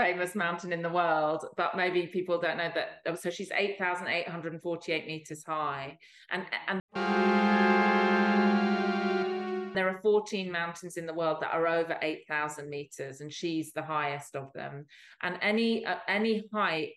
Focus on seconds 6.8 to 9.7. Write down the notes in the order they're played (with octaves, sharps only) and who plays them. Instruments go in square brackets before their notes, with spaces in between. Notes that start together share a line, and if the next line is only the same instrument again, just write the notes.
[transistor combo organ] G3 F4 [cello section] G#3 [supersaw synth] F#4 [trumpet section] G#4 A4 C5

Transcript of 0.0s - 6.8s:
famous mountain in the world, but maybe people don't know that. Oh, so she's 8,848 meters high. And, and